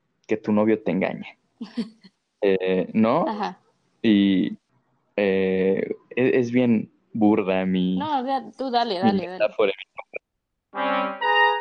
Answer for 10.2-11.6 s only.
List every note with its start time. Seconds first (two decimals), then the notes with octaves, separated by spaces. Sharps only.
10.75 G3 C4 C#4
11.22 G#4 B4 G#5 A#5